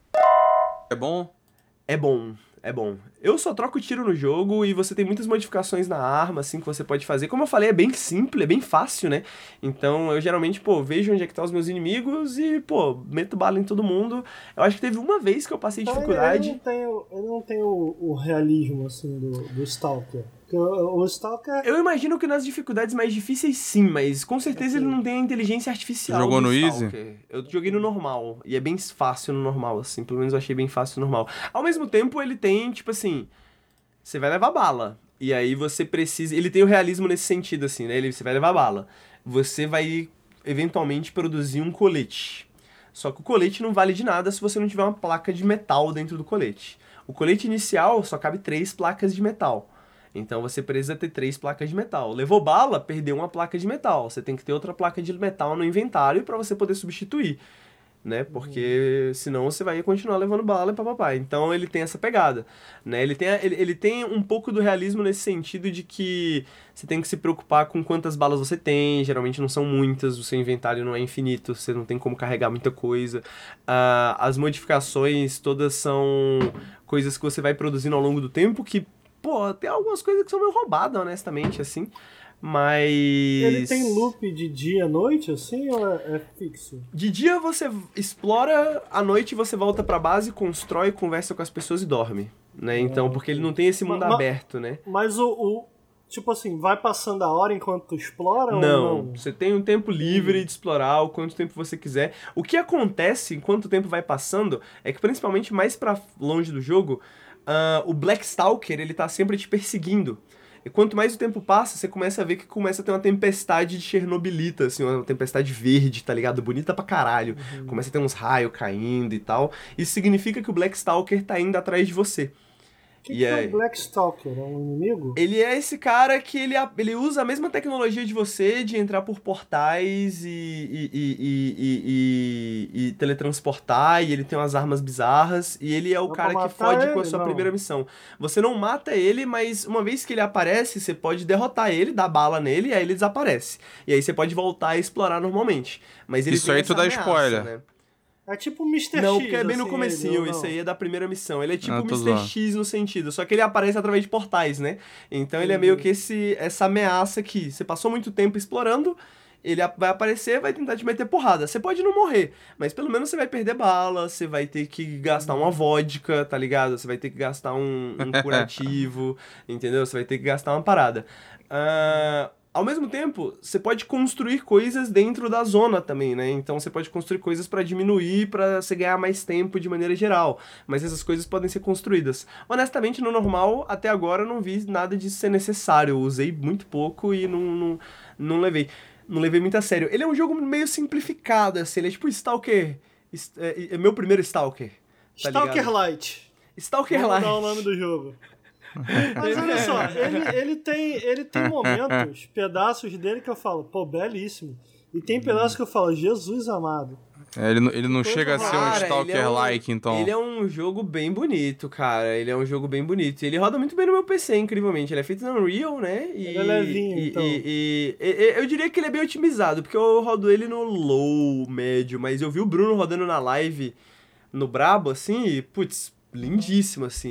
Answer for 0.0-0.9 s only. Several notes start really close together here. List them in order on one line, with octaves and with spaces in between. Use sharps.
D#5 F#5 E5 C6 B5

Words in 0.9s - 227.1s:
é bom? É bom, é bom. Eu só troco tiro no jogo e você tem muitas modificações na arma, assim, que você pode fazer. Como eu falei, é bem simples, é bem fácil, né? Então eu geralmente, pô, vejo onde é que tá os meus inimigos e, pô, meto bala em todo mundo. Eu acho que teve uma vez que eu passei dificuldade. Ele não tem, ele não tem o, o realismo, assim, do, do Stalker. O, o Stalker. Eu imagino que nas dificuldades mais difíceis sim, mas com certeza ele não tem a inteligência artificial. Jogou no Easy? Eu joguei no normal. E é bem fácil no normal, assim. Pelo menos eu achei bem fácil no normal. Ao mesmo tempo, ele tem, tipo assim. Você vai levar bala. E aí você precisa. Ele tem o realismo nesse sentido, assim, né? Ele, você vai levar bala. Você vai eventualmente produzir um colete. Só que o colete não vale de nada se você não tiver uma placa de metal dentro do colete. O colete inicial só cabe três placas de metal. Então você precisa ter três placas de metal. Levou bala, perdeu uma placa de metal. Você tem que ter outra placa de metal no inventário para você poder substituir. Né? Porque uhum. senão você vai continuar levando bala e papapá. Então ele tem essa pegada. Né? Ele, tem, ele, ele tem um pouco do realismo nesse sentido de que você tem que se preocupar com quantas balas você tem. Geralmente não são muitas, o seu inventário não é infinito, você não tem como carregar muita coisa. Uh, as modificações todas são coisas que você vai produzindo ao longo do tempo que pô, tem algumas coisas que são meio roubadas, honestamente, assim. Mas. Ele tem loop de dia e noite, assim, ou é, é, fixo? De dia você explora, à noite você volta pra base, constrói, conversa com as pessoas e dorme. Né? Então, porque ele não tem esse mundo mas, aberto, né? Mas o, o, Tipo assim, vai passando a hora enquanto tu explora não, ou não? Você tem um tempo livre de explorar o quanto tempo você quiser. O que acontece enquanto o tempo vai passando é que, principalmente mais para longe do jogo, uh, o Black Stalker, ele tá sempre te perseguindo. E quanto mais o tempo passa, você começa a ver que começa a ter uma tempestade de Chernobylita, assim, uma tempestade verde, tá ligado? Bonita pra caralho. Uhum. Começa a ter uns raios caindo e tal. Isso significa que o Black Stalker tá indo atrás de você. Que, E que é o Black Stalker? É um inimigo? Ele é esse cara que ele, ele usa a mesma tecnologia de você de entrar por portais e, e, e, e, e- e- e teletransportar, e ele tem umas armas bizarras, e ele é o Dá cara que fode com a ele? sua Não. primeira missão. Você não mata ele, mas uma vez que ele aparece, você pode derrotar ele, dar bala nele, e aí ele desaparece. E aí você pode voltar a explorar normalmente. Mas ele Isso aí tu dá ameaça, spoiler. né? É tipo o Mr. Não, X. porque é bem no assim, comecinho, ele, ou isso não? aí é da primeira missão. Ele é tipo Ah, o Mr. zoando. X no sentido, só que ele aparece através de portais, né? Então ele é Uhum. meio que esse, essa ameaça aqui. Você passou muito tempo explorando, ele vai aparecer, vai tentar te meter porrada. Você pode não morrer, mas pelo menos você vai perder bala, você vai ter que gastar uma vodka, tá ligado? Você vai ter que gastar um, um curativo, entendeu? Você vai ter que gastar uma parada. Ah, ao mesmo tempo, você pode construir coisas dentro da zona também, né? Então você pode construir coisas pra diminuir, pra você ganhar mais tempo de maneira geral. Mas essas coisas podem ser construídas. Honestamente, no normal, até agora eu não vi nada disso ser necessário. Eu usei muito pouco e não, não, não levei. Não levei muito a sério. Ele é um jogo meio simplificado, assim. Ele é tipo Stalker. est- É, é meu primeiro Stalker. Tá Stalker ligado? Light. Stalker Vamos Light. dar o nome do jogo. Mas olha só, ele, ele, tem, ele tem momentos, pedaços dele que eu falo, pô, belíssimo. E tem pedaços que eu falo, Jesus amado. É, ele, não- ele não Coisa chega a ser um ele é Stalker-like, então. Ele é um jogo bem bonito, cara. Ele é um jogo bem bonito. E ele roda muito bem no meu PC, incrivelmente. Ele é feito no Unreal, né? E, Ele é levinho, e, então. e- e- e- eu diria que ele é bem otimizado, porque eu rodo ele no low, médio, mas eu vi o Bruno rodando na live no Brabo, assim, e, putz, lindíssimo, assim.